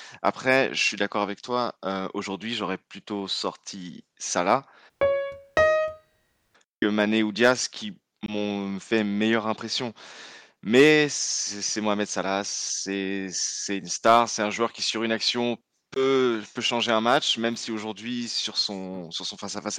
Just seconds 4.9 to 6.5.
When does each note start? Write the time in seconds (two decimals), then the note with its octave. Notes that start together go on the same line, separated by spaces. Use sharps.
5.01 C#5
5.57 D#5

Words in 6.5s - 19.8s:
que Mané ou Diaz qui m'ont fait meilleure impression. Mais c'est Mohamed Salah, c'est une star, c'est un joueur qui sur une action peut, peut changer un match, même si aujourd'hui sur son sur son face à face